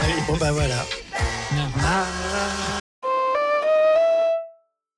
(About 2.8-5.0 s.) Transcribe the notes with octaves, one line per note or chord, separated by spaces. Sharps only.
C5
D5
D#5
E5